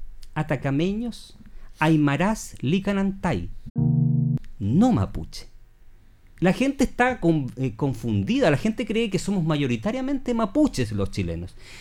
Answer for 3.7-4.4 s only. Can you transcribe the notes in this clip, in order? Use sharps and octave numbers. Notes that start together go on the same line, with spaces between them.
C#2 C3 D#3 A#3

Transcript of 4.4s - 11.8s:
no mapuche. La gente está eh, confundida, la gente cree que somos mayoritariamente mapuches los chilenos.